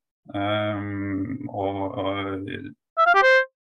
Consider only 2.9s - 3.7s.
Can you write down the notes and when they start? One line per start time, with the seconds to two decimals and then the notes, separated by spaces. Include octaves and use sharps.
2.98 E5
3.06 F5
3.15 G4
3.23 C5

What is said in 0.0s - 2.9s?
Um, og, og,